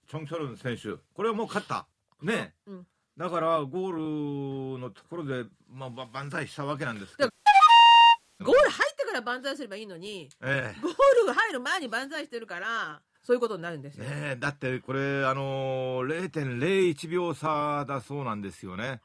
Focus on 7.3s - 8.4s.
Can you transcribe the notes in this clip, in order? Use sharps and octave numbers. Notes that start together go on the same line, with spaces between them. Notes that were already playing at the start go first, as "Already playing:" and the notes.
G#5
G5
D#6
A#5